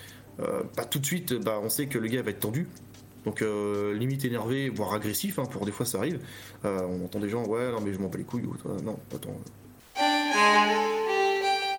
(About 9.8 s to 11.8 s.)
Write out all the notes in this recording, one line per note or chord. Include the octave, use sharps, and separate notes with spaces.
D4 G5
G#3 G#5
A4
G4
G5